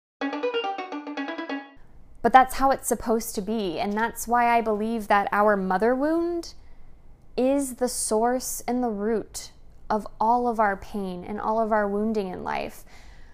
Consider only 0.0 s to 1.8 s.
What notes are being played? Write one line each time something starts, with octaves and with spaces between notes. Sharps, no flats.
C#4
D4
B4
A#4
G4
F#4
D4
D4
C#4
E4
E4
C#4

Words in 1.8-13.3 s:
but that's how it's supposed to be. And that's why I believe that our mother wound is the source and the root of all of our pain and all of our wounding in life